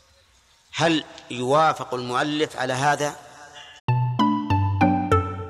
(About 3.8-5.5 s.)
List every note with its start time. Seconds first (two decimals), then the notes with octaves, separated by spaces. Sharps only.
3.88 B2 A5
4.19 A3 D4 B5
4.50 G2 A5
4.81 F#3 B3 D4 G5
5.12 F#2 A4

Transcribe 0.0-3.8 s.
هل يوافق المؤلف على هذا؟